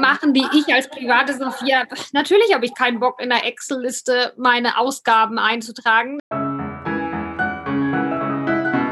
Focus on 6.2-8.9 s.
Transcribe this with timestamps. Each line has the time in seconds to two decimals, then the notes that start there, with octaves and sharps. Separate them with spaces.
6.31 C#3 E5 E6
6.59 E2
6.85 E3 G#5 G#6
7.13 E2
7.39 E2 F#5 F#6
7.66 C#3
7.82 G#6
7.93 E3 F#5 F#6
8.11 E5 E6
8.21 C#3
8.28 D#5 D#6
8.47 E4 F#5 F#6
8.65 F#5 F#6
8.73 B2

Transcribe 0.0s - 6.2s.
machen, die ich als private Sophia, natürlich habe ich keinen Bock in der Excel-Liste meine Ausgaben einzutragen.